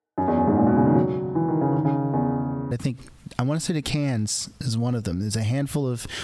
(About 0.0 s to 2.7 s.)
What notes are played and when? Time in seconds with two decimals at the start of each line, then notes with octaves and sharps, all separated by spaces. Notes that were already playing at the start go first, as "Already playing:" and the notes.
0.18 F#2
0.28 E2
0.37 F#2
0.47 G#2
0.57 A#2
0.67 B2
0.76 C#3
0.86 D#3
0.96 F#3
1.35 E3
1.48 D#3
1.61 C#3
1.73 D#3
1.85 C#3
2.13 E2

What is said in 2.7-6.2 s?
I think I want to say the Cannes is one of them. There's a handful of